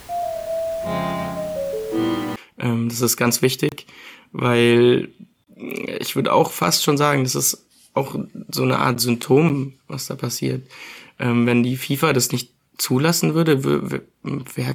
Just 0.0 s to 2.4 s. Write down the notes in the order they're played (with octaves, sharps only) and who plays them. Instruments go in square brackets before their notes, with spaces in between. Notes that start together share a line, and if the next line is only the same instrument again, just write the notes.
[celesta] F5
E5
D#5
E5
[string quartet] F2 C#3 F3 G#3 C4
[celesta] D#5
C#5
A4
[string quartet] A#2 G3 B3 [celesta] E4
[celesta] D#4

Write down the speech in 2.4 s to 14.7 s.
Ähm, das ist ganz wichtig, weil ich würde auch fast schon sagen, das ist auch so eine Art Symptom, was da passiert. Ähm, wenn die FIFA das nicht zulassen würde, wäre